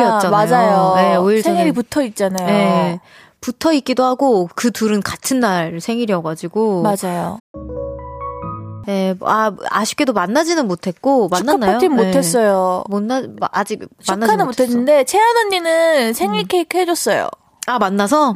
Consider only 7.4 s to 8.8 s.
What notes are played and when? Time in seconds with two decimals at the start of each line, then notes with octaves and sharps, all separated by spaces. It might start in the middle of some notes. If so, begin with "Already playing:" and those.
7.54 C#2 B2 G#3 D#4 C#5
7.69 B4
7.76 C#5
7.99 B5
8.21 C#6
8.42 G#2 E3 A3 E4 D#6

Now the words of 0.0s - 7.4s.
생일이었죠. 맞아요. 네, 5일 생일이 붙어 있잖아요. 네. 붙어 있기도 하고 그 둘은 같은 날 생일이어가지고 맞아요.